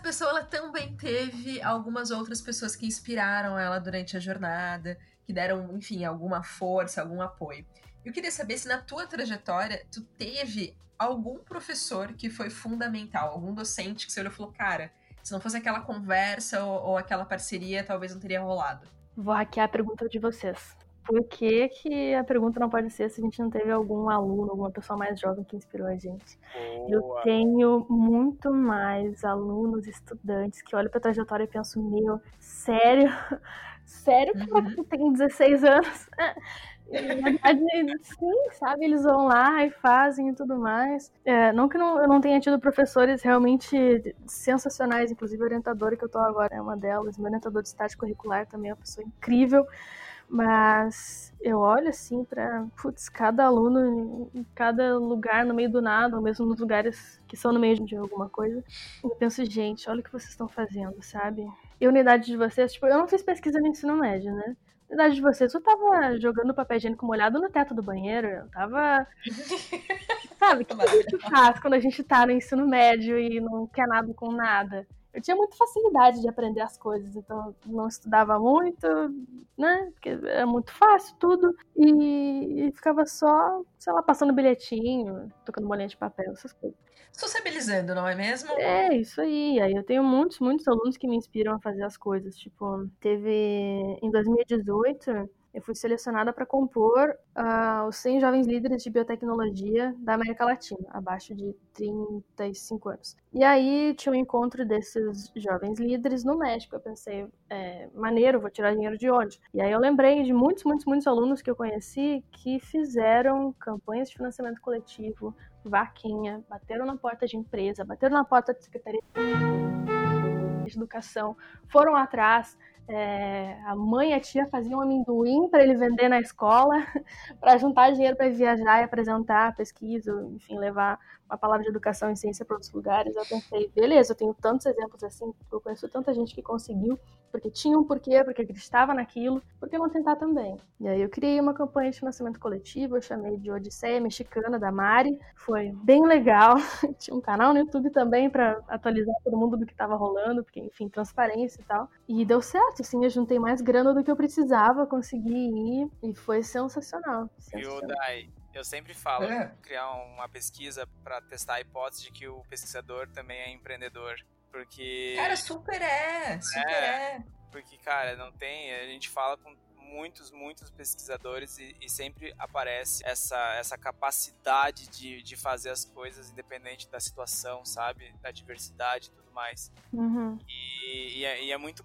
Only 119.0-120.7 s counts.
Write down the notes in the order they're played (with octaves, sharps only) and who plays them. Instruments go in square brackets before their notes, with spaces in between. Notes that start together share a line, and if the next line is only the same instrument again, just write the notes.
[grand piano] B3 [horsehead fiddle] A#4
[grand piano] D#3
F#3
D#3
[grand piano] B3 [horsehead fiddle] A4
[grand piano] D#3
F#3
F#3